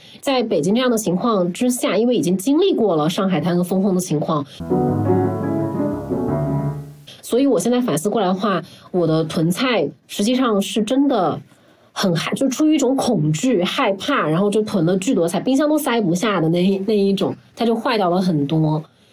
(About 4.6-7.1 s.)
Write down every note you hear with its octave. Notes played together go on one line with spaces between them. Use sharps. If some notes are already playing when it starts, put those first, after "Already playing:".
Already playing: E2
D3 F#3 B3
G#2
F#3 C#4
A2
G#3 C#4 E4
C#3
G#3 D4
C#2
B2 A3 C#4
D2
C#3 G#3